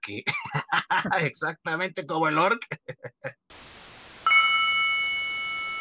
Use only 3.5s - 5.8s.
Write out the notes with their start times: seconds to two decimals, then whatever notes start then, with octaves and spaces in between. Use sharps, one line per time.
4.26 E6 C#7